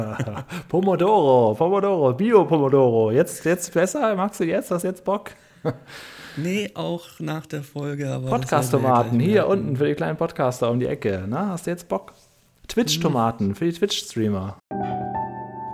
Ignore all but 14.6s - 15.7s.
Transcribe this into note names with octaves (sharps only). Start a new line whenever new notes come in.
B2 G3 D#4 G5
F#5
F#5
G5
A5